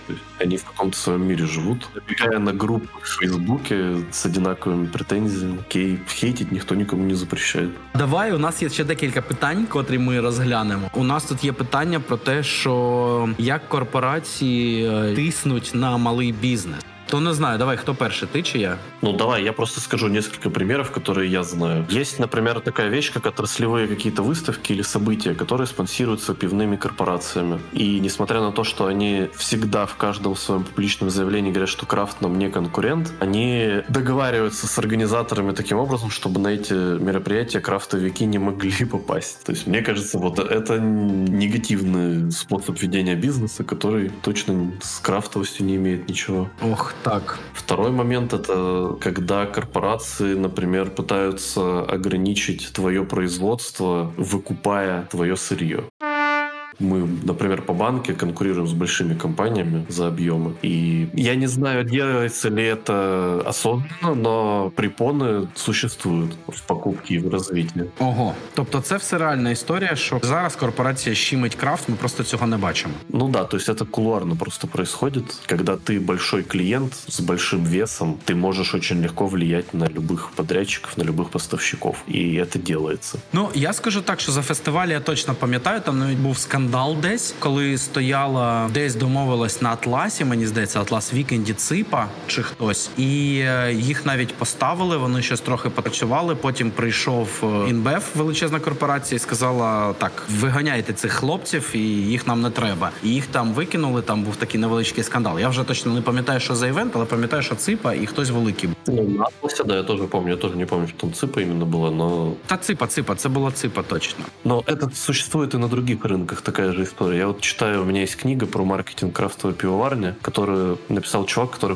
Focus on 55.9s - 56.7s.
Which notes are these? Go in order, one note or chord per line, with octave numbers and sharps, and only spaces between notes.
D4